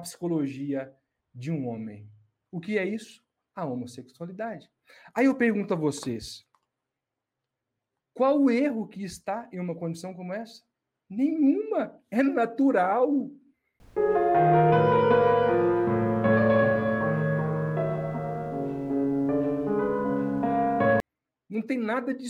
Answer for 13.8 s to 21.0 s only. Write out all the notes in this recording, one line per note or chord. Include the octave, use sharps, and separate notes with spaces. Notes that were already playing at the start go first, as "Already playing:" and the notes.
F#3 G#4
F4
D#3 F4
A#4
A2 B4
A#4
A#3 B4
F3
A2
A2 C#5
D5
C#5
A2
D#3
D#3
F#3 E5
A#3
C#3
C#3
D3 D5
G#3
B4
C#3
A#3
A2 C#5